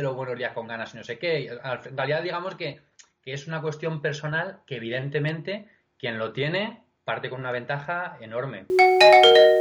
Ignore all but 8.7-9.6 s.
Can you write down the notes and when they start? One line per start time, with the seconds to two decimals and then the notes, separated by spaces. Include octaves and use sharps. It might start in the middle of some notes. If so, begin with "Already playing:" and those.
Already playing: F#4
8.79 F#5
9.01 D#5 G#5
9.13 F#5
9.23 A#4
9.35 D#5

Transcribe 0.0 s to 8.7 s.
los buenos días con ganas y no sé qué. En realidad, digamos que, que es una cuestión personal que evidentemente quien lo tiene parte con una ventaja enorme,